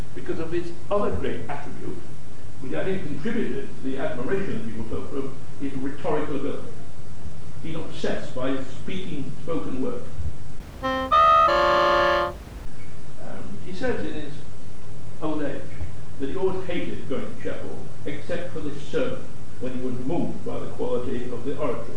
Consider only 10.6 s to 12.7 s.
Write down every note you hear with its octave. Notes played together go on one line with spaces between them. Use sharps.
C4
E5 D#6
F3 C#5 D5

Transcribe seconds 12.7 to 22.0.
Um, he says in his old age that he always hated going to chapel, except for this sermon when he was moved by the quality of the oratory.